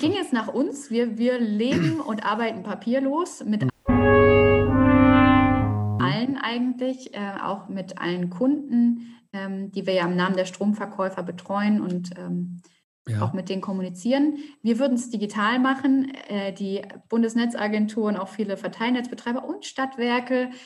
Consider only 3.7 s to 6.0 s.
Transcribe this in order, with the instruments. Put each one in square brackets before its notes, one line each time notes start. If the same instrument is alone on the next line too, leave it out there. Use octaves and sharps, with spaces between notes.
[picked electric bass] D1 G1 B3 [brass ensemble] G#4 C#5
[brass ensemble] C4 D4
[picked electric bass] G#2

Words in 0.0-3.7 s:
ging es nach uns. Wir, wir leben und arbeiten papierlos mit mhm.